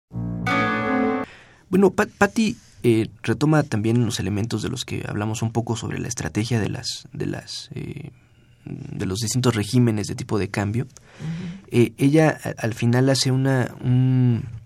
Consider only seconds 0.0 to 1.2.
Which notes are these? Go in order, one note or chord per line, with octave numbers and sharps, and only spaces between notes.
A#1
A2 B3 C#4 D4
A3 C4